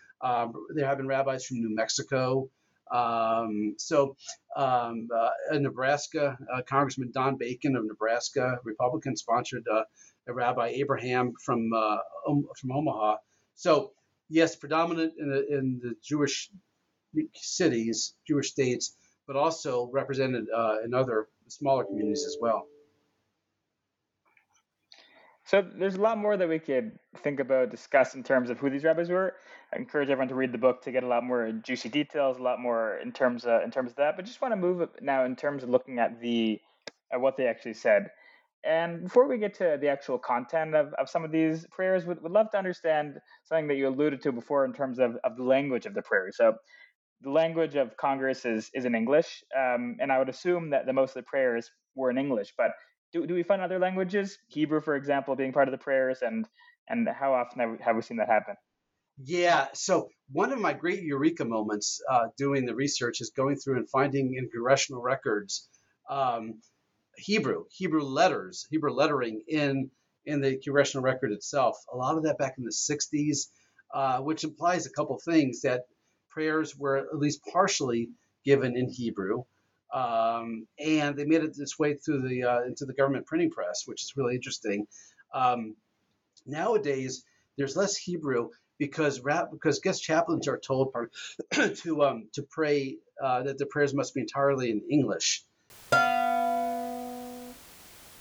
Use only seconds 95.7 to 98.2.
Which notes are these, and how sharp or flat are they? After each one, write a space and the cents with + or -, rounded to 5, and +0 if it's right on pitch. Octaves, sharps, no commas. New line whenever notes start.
B3 +0 F5 -15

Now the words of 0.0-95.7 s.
Um, there have been rabbis from New Mexico. Um, so, um, uh, Nebraska, uh, Congressman Don Bacon of Nebraska, Republican, sponsored uh, a Rabbi Abraham from uh, from Omaha. So, yes, predominant in the, in the Jewish cities, Jewish states, but also represented uh, in other smaller communities as well. So there's a lot more that we could think about, discuss in terms of who these rabbis were. I encourage everyone to read the book to get a lot more juicy details, a lot more in terms of, in terms of that. But just want to move now in terms of looking at the at what they actually said. And before we get to the actual content of, of some of these prayers, would would love to understand something that you alluded to before in terms of, of the language of the prayer. So the language of Congress is, is in English, um, and I would assume that the most of the prayers were in English. But do, do we find other languages, Hebrew, for example, being part of the prayers, and and how often have we, seen that happen? Yeah, so one of my great eureka moments uh, doing the research is going through and finding in congressional records um, Hebrew, Hebrew letters, Hebrew lettering in in the congressional record itself. A lot of that back in the 60s, uh, which implies a couple things that prayers were at least partially given in Hebrew, um, and they made it its way through the uh, into the government printing press, which is really interesting. Um, nowadays, there's less Hebrew because because guest chaplains are told to um, to pray uh, that the prayers must be entirely in English.